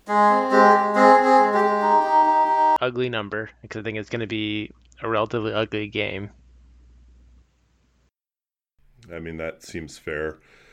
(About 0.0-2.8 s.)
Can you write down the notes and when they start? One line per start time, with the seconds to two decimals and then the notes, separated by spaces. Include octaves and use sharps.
0.08 G#3 G#4
0.29 C4
0.51 G#3 G4
0.73 G#3
0.95 C4 G#4
1.16 C4
1.24 G#4
1.38 G#3
1.54 G4
1.61 G#3
1.82 D#4
2.03 D#4
2.26 D#4
2.48 D#4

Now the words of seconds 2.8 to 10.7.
ugly number because I think it's going to be a relatively ugly game. I mean, that seems fair.